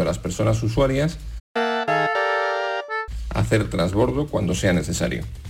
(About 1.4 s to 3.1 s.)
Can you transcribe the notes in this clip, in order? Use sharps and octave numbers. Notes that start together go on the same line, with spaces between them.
A#3 E5 F#5 A5
D#3 G#4 A4 F5
G4 A#4 D5 F5
A4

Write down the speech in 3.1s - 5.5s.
hacer transbordo cuando sea necesario.